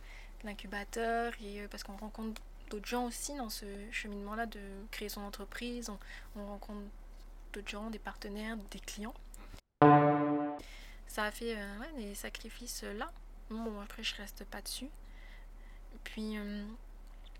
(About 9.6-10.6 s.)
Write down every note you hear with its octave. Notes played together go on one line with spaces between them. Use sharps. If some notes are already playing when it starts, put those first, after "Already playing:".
D3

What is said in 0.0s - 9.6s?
de l'incubateur et euh, parce qu'on rencontre d'autres gens aussi dans ce cheminement-là de créer son entreprise, on, on rencontre d'autres gens, des partenaires, des clients.